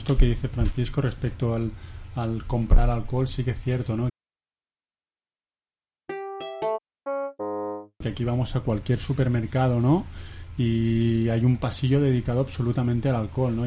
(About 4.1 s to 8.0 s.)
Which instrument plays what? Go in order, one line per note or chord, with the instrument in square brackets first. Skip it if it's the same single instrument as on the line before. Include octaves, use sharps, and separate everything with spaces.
[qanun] G4
E5
A3
[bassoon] C#4
G#2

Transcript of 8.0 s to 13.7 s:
Que aquí vamos a cualquier supermercado, ¿no? Y hay un pasillo dedicado absolutamente al alcohol, ¿no?